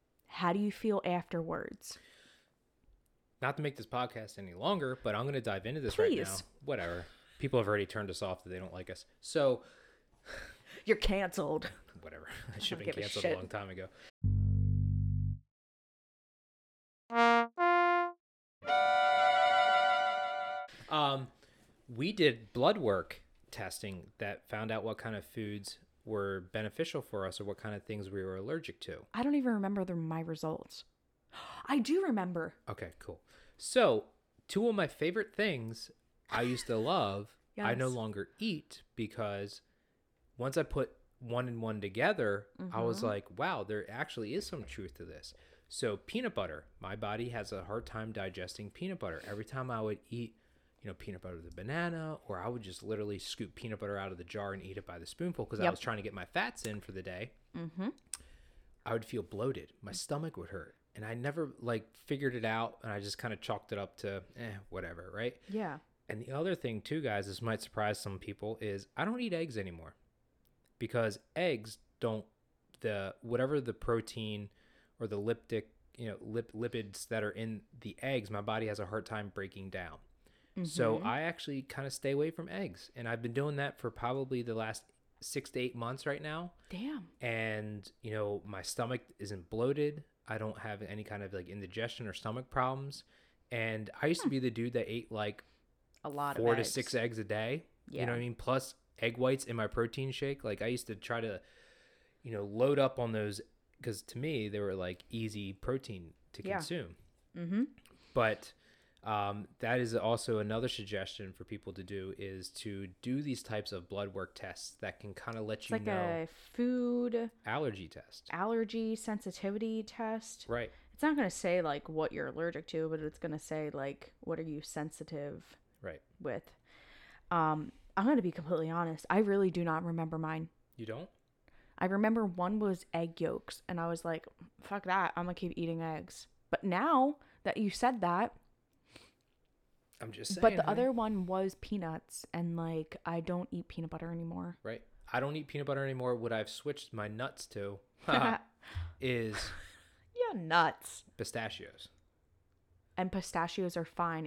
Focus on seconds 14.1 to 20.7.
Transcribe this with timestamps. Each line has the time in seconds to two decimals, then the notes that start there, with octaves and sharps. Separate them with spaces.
14.24 G1
17.13 A#3
17.59 F4
18.64 D5 F5 F#5 B5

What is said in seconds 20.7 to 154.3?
Um, we did blood work testing that found out what kind of foods were beneficial for us or what kind of things we were allergic to. I don't even remember the, my results. I do remember. Okay, cool. So, two of my favorite things I used to love, I no longer eat because once I put one and one together, I was Mm-hmm. like, wow, there actually is some truth to this. So, peanut butter, my body has a hard time digesting peanut butter. Every time I would eat, you know, peanut butter with a banana, or I would just literally scoop peanut butter out of the jar and eat it by the spoonful because I was trying to get my fats in for the day. I would feel bloated. My stomach would hurt. And I never like figured it out and I just kind of chalked it up to eh, whatever, right? Yeah. And the other thing too, guys, this might surprise some people, is I don't eat eggs anymore. Because eggs don't the whatever the protein or the liptic, you know, lip lipids that are in the eggs, my body has a hard time breaking down. So I actually kind of stay away from eggs. And I've been doing that for probably the last six to eight months right now Damn. and you know my stomach isn't bloated i don't have any kind of like indigestion or stomach problems and i used to be the dude that ate like A lot four to eggs. six eggs a day you know what i mean plus egg whites in my protein shake like i used to try to you know load up on those because to me they were like easy protein to Yeah. consume mm-hmm. but um, that is also another suggestion for people to do is to do these types of blood work tests that can kind of let It's you like know a food allergy test allergy sensitivity test. right It's not going to say like what you're allergic to, but it's going to say like what are you sensitive right with. Um, I'm going to be completely honest. I really do not remember mine. You don't? I remember one was egg yolks, and I was like, "Fuck that! I'm gonna keep eating eggs." But now that you said that, I'm just saying. but the other one was peanuts, and like I don't eat peanut butter anymore. right? I don't eat peanut butter anymore. What I've switched my nuts to is Yeah, nuts. pistachios. And pistachios are fine.